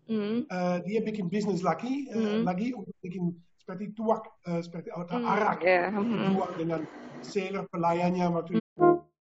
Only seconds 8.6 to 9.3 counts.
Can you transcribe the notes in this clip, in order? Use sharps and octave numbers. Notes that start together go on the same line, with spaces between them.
D#2 D#3 G#3 F4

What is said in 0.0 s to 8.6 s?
Mm. Uh, dia bikin bisnis lagi, uh, mm. lagi untuk bikin seperti tuak, uh, seperti otak mm. arak, yeah. mm. tuak dengan sailor pelayannya waktu mm.